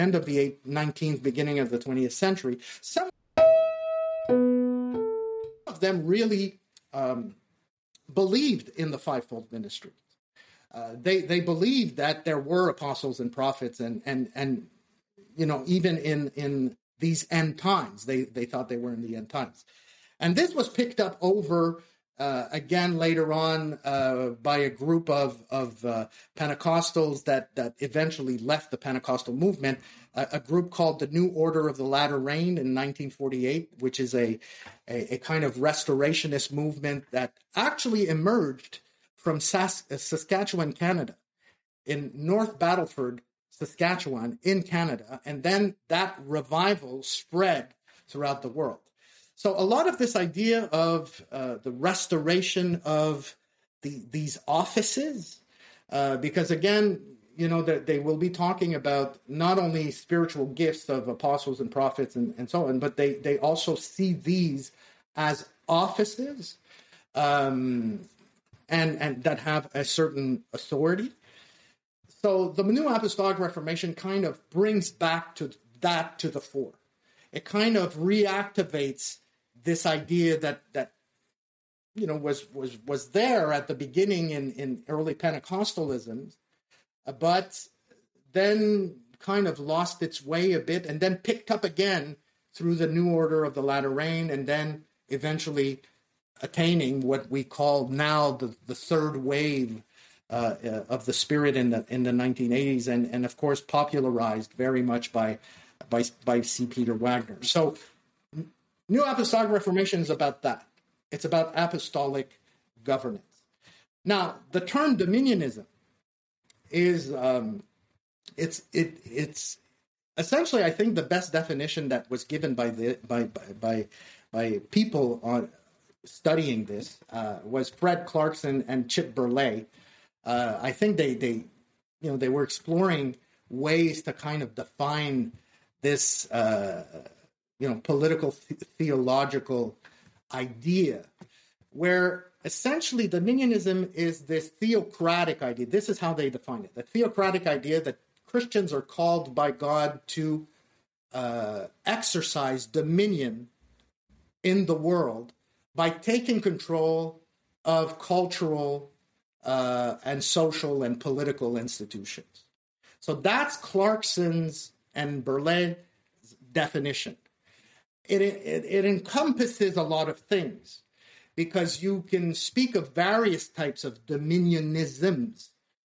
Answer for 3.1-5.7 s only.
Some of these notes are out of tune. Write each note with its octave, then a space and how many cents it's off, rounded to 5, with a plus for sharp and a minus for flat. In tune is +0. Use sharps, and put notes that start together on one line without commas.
E5 -35
B3 +10
A4 +20